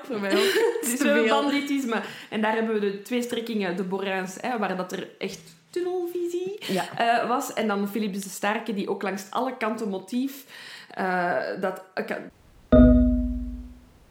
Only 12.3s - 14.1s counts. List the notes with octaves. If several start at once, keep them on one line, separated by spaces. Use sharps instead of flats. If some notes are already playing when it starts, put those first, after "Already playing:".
G#1 C#2 B3 D#5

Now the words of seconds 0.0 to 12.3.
Voor mij ook. Het is banditisme. En daar hebben we de twee strekkingen, de Borraans, hè, waar dat er echt tunnelvisie Ja. eh, was. En dan Philips de Sterke, die ook langs alle kanten motief... eh, dat